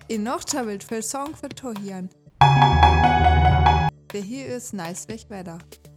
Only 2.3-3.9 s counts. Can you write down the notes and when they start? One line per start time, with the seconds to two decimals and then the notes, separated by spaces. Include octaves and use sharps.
2.41 C#3 G#5
2.56 B3
2.62 G#5
2.72 D#2
2.83 G#5
2.88 B3
3.03 B3 F#5
3.19 D#2
3.24 F#5
3.34 C#3
3.45 F#5
3.51 D#2
3.66 G#5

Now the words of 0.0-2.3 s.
In noch chabelt für Song für Tohian.